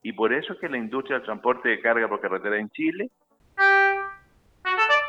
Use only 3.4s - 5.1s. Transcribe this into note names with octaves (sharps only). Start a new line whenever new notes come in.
G4
F#4
A4
D5